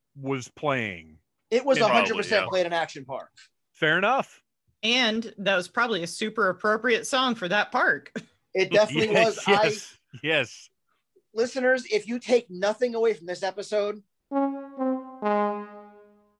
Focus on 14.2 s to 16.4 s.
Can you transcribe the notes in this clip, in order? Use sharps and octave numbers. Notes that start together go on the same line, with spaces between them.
C#4
C4
G#3